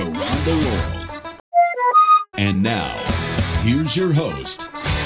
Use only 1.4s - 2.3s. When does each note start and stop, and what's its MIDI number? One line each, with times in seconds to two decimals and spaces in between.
1.54 1.72 77
1.75 1.90 71
1.93 2.17 87